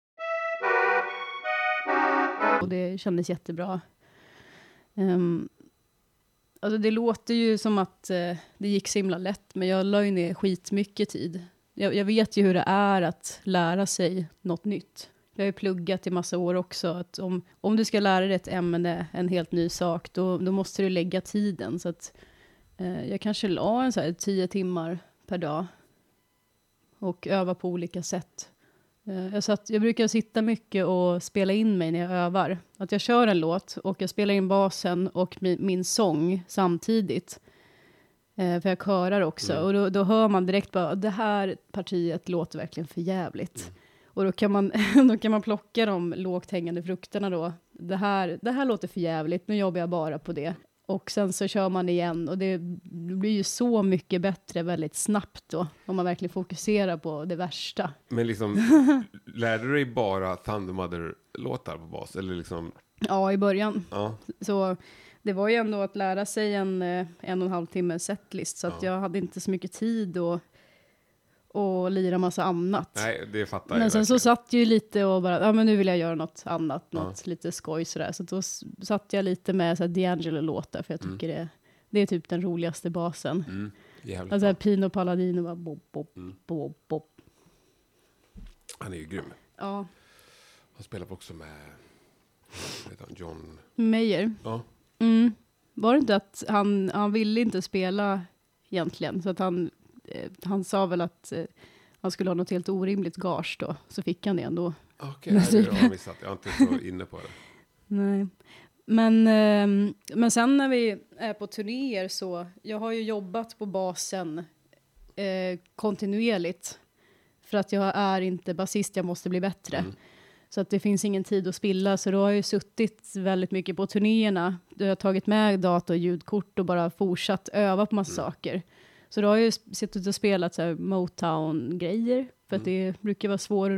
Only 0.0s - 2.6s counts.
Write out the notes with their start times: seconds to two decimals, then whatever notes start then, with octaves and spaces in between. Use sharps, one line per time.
0.19 E5
0.62 G3 F#4 G4 A#4 B4
1.08 C#6
1.44 D#5 F#5
1.87 C#4 D#4 F#4 G4
2.39 G#3 A3 C#4 D#4 A4 B4